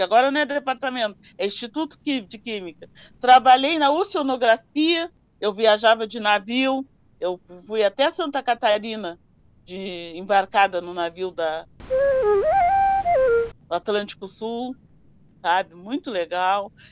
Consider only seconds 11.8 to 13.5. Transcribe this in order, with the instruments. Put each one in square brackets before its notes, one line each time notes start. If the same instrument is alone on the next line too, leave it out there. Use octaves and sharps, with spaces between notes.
[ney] C5
C#5
C5
G#4
G4
D#5
G5
F5
G5
F5
C5
A#4